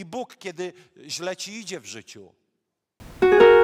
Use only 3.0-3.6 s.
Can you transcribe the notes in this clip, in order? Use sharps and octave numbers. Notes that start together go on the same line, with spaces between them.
F#4
G#4
F#4 A#4